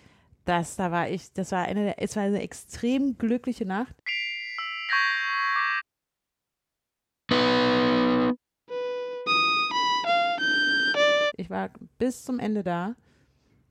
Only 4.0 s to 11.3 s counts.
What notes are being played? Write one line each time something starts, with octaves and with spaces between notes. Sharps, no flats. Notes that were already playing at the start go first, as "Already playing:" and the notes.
B6 C7 D7 F7
E6
C#6 G6 G#6 A#6 B6
D6 B6
B3 D#4 B4
B4
D#6
B5
F5
G6
D5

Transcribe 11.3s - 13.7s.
Ich war bis zum Ende da,